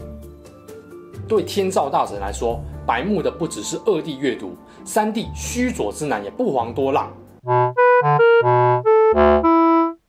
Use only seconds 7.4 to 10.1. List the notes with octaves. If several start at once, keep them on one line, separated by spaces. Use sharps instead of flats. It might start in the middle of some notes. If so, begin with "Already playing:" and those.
B2
B4
D3
A#4
B2
A4
D2
E4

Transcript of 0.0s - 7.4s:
对天照大神来说，白目的不只是二弟月读，三弟须佐之男也不遑多让。